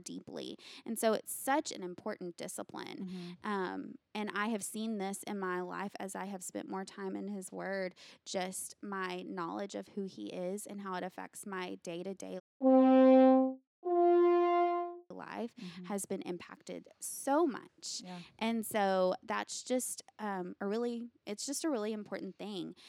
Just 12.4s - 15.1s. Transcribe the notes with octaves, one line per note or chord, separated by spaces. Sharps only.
C4
F4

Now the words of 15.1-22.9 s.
life Mhm. has been impacted so much. Yeah. And so that's just um, a really, it's just a really important thing.